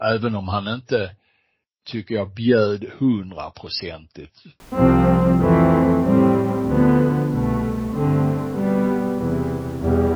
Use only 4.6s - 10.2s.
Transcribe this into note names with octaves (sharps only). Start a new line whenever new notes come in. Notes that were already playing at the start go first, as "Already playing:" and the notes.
C2 C3 F3 C4
F2 E3 A3 C4
A2 G3 C4
D2 D3 F3 B3
C2 B2 A3
G2 D3 A3 C4
B2 G3 B3
E2 C3 E3
E2 B2 G3